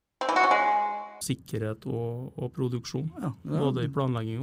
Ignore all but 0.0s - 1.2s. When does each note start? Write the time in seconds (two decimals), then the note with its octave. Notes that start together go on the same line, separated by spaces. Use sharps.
0.21 C4
0.29 E3
0.36 F#4
0.44 C#4
0.51 G#3